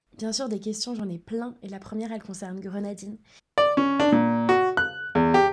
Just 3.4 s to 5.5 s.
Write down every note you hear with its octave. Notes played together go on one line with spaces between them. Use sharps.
D5
C#4
D4
A#2
F#4
F#6
E2
G4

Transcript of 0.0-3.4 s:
Bien sûr, des questions, j'en ai plein, et la première, elle concerne Grenadine,